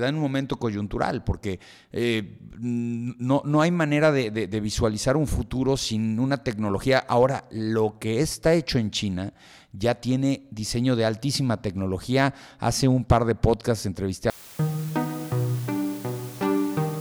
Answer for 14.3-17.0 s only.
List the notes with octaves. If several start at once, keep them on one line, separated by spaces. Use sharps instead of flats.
D#3
B3 D#4
B2
G3 D4
B2
G3 D4
D#3